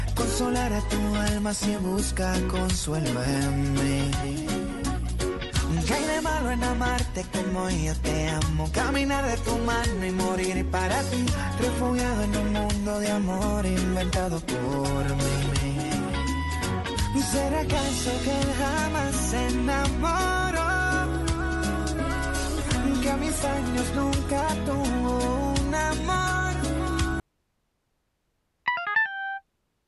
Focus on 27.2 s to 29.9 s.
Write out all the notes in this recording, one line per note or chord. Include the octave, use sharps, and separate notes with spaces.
B5
F5
G#4
A5
G5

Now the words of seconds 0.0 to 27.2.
Consolar a tu alma si busca consuelo en mí. ¿Qué de malo en amarte como yo te amo? Caminar de tu mano y morir para ti. Refugiado en un mundo de amor inventado por mí. ¿Será acaso que jamás se enamoró? que a mis años nunca tuvo un amor.